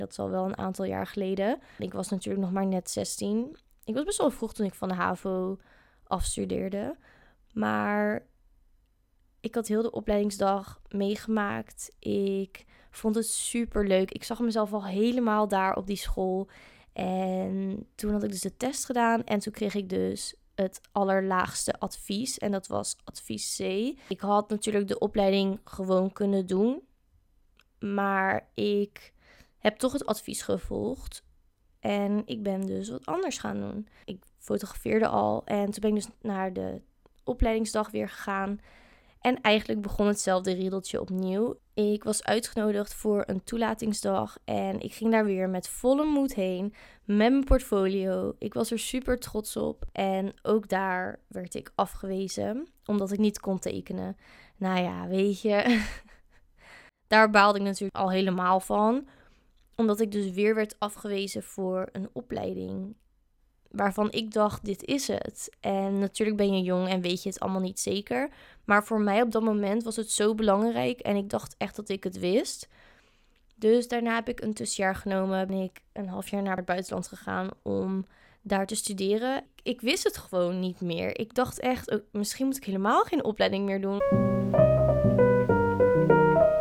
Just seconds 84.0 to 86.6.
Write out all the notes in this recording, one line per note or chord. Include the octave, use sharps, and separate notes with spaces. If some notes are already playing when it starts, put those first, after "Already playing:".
Already playing: C#5
B2 G3
D5
C2 D#5
D#5
D5
B2 G3
B4
G2 A#4
B4
D#3 F#3
A#4
E5
D#5